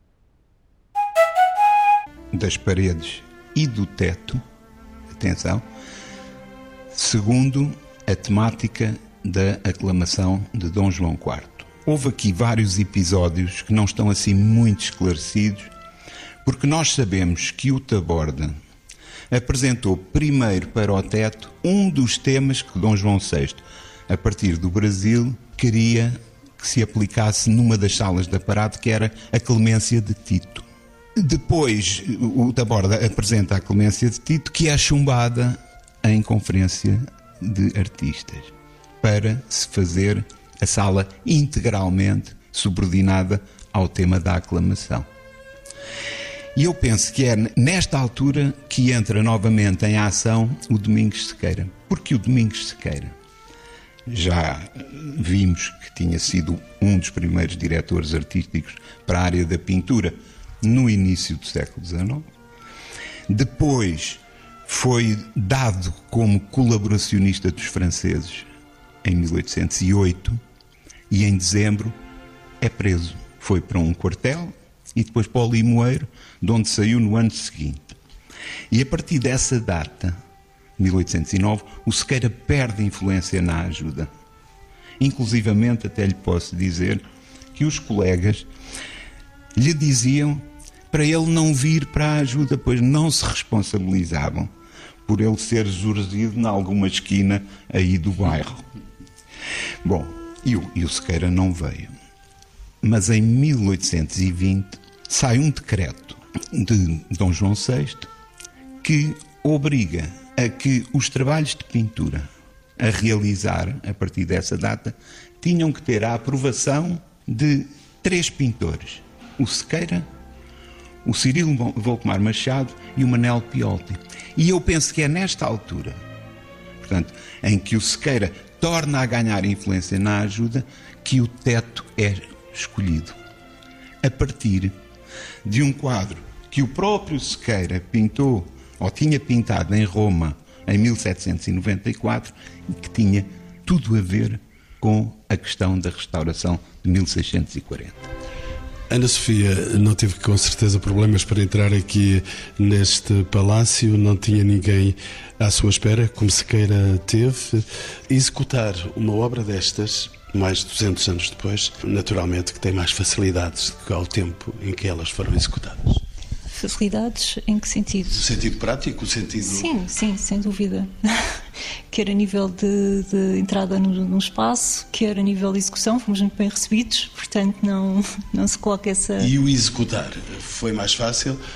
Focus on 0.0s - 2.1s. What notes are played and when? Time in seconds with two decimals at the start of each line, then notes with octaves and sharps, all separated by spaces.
0.95 G#5
1.16 E5
1.36 F#5
1.57 G#5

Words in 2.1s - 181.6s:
das paredes e do teto, atenção, segundo a temática da aclamação de Dom João IV. Houve aqui vários episódios que não estão assim muito esclarecidos, porque nós sabemos que o Taborda apresentou primeiro para o teto um dos temas que Dom João VI, a partir do Brasil, queria que se aplicasse numa das salas da parada, que era a clemência de Tito. Depois, o Taborda apresenta a clemência de Tito, que é chumbada em conferência de artistas, para se fazer a sala integralmente subordinada ao tema da aclamação. E eu penso que é nesta altura que entra novamente em ação o Domingos Sequeira. Porque o Domingos Sequeira já vimos que tinha sido um dos primeiros diretores artísticos para a área da pintura no início do século XIX. Depois foi dado como colaboracionista dos franceses em 1808 e em dezembro é preso. Foi para um quartel e depois para o Limoeiro, de onde saiu no ano seguinte. E a partir dessa data 1809, o Sequeira perde influência na ajuda. Inclusivamente, até lhe posso dizer que os colegas lhe diziam para ele não vir para a ajuda, pois não se responsabilizavam por ele ser surgido em alguma esquina aí do bairro. Bom, E o, e o Sequeira não veio. Mas em 1820 sai um decreto de Dom João VI que obriga a que os trabalhos de pintura a realizar a partir dessa data tinham que ter a aprovação de três pintores: o Sequeira, o Cirilo Volcmar Machado e o Manel Piolti. E eu penso que é nesta altura, portanto, em que o Sequeira torna a ganhar influência na ajuda, que o teto é escolhido. A partir de um quadro que o próprio Sequeira pintou, ou tinha pintado em Roma em 1794, e que tinha tudo a ver com a questão da restauração de 1640. Ana Sofia não teve com certeza problemas para entrar aqui neste palácio, não tinha ninguém à sua espera, como Sequeira teve. Executar uma obra destas, mais de 200 anos depois, naturalmente que tem mais facilidades do que ao tempo em que elas foram executadas. Facilidades em que sentido? No sentido prático, sentido... Sim, sim, sem dúvida. quer a nível de, de entrada no, no, espaço, quer a nível de execução, fomos muito bem recebidos, portanto não, não se coloca essa... E o executar foi mais fácil?